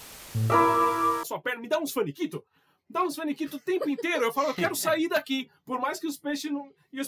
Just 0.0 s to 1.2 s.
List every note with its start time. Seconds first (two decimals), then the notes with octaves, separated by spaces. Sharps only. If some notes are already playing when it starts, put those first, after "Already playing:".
0.34 A2
0.50 E4 A#4 E5 D6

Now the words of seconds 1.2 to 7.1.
sua perna, me dá uns faniquito. Dá uns faniquito o tempo inteiro. Eu falo, eu quero sair daqui. Por mais que os peixes não. E os